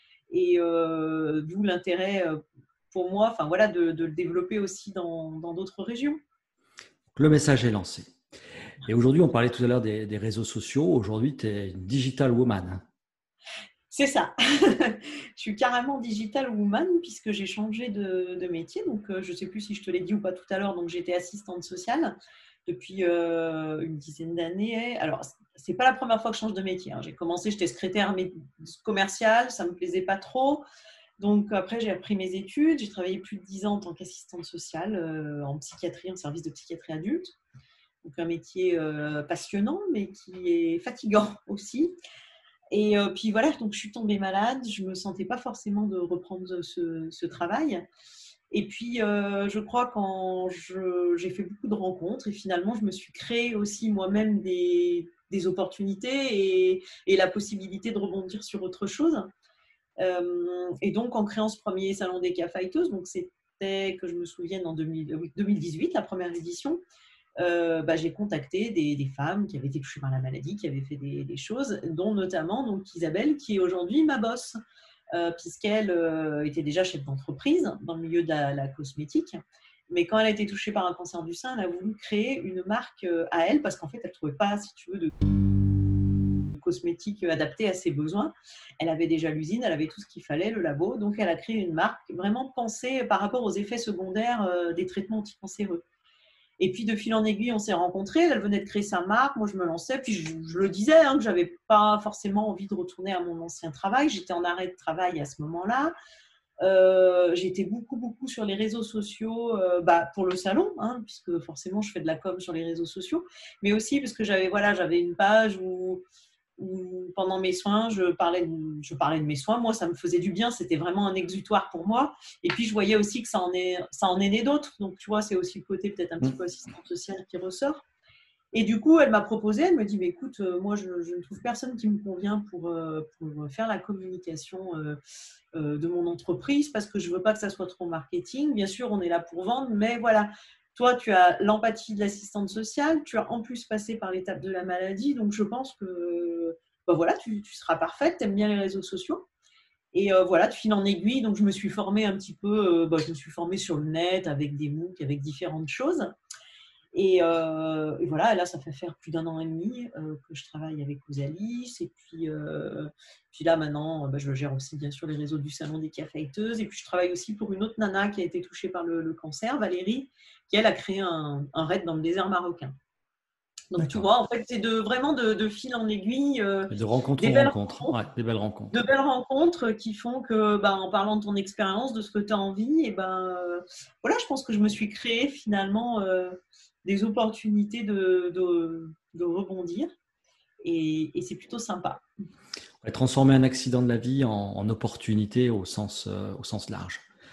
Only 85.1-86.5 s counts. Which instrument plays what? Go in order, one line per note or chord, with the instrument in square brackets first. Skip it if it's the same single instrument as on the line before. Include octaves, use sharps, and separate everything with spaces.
[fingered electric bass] G1 G2